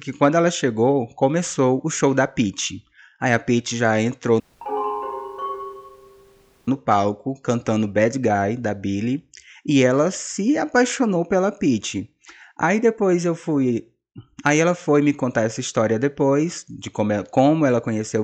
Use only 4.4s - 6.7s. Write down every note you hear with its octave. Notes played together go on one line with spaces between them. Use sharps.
A#5
C#4 G#4 C5 G#5
C6
A#5
G4 C5 A#5
G4 C5 C#6